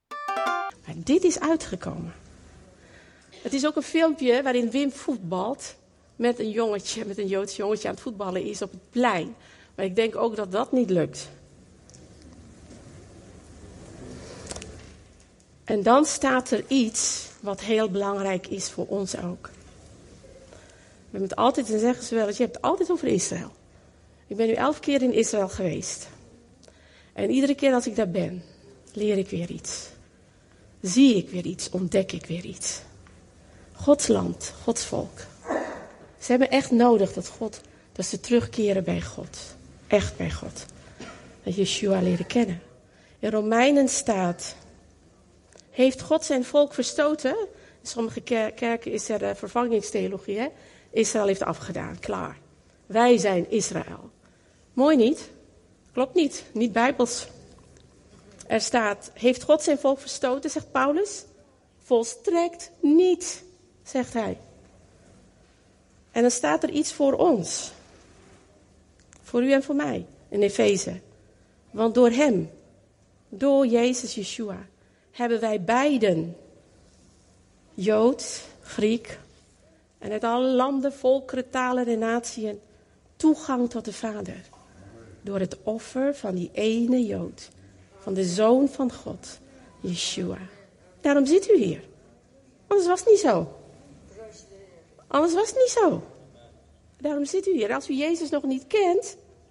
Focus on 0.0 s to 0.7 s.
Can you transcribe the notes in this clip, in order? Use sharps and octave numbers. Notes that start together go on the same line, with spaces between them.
D5
G4
E5
F4 F5